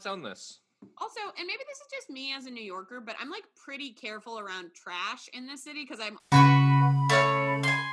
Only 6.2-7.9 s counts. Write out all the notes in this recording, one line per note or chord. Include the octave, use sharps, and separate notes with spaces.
C#3 F#4 B4 B5 C#6
A3 C#5 F6
G#5 C6